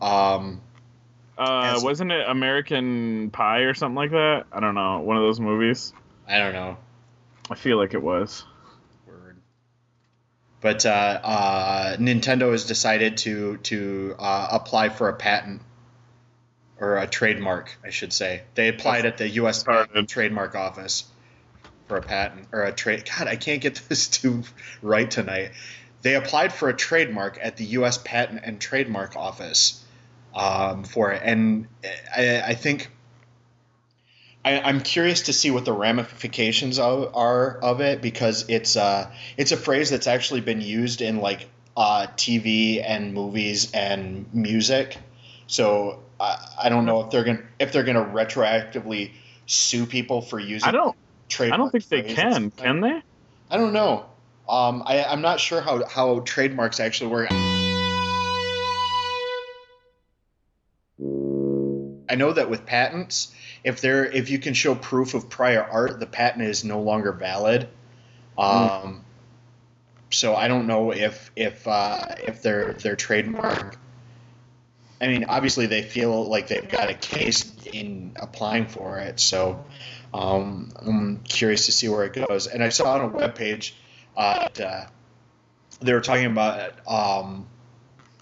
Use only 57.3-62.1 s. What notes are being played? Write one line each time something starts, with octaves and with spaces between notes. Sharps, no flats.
F#2 B4
C#2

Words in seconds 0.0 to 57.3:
Um, Uh, wasn't it American Pie or something like that? I don't know. One of those movies. I don't know. I feel like it was. Word. But uh, uh, Nintendo has decided to to uh, apply for a patent or a trademark, I should say. They applied at the U.S. Trademark Office for a patent or a trade. God, I can't get this two right tonight. They applied for a trademark at the U.S. Patent and Trademark Office um, for it, and I, I think I, I'm curious to see what the ramifications of, are of it because it's uh, it's a phrase that's actually been used in like uh, TV and movies and music. So I, I don't know if they're gonna if they're gonna retroactively sue people for using. I don't. Trade I don't think they can. Can they? I don't know. Um, I, I'm not sure how, how trademarks actually work.